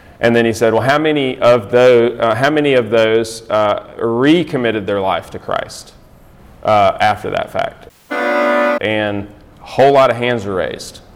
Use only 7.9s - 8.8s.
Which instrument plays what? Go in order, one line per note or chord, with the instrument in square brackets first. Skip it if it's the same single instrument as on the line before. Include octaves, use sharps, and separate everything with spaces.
[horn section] A3 B3 C#4 D4 E4 F4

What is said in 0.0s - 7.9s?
and then he said, well, how many of those, uh, how many of those uh, recommitted their life to Christ uh, after that fact?